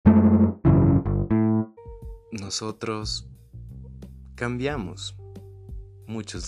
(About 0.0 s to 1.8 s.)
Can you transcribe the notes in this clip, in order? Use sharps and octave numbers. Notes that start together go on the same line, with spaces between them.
F#2 G#3 A3
G#1 F#2 C#3 E3
G1
A2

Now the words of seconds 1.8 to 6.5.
nosotros cambiamos. Muchos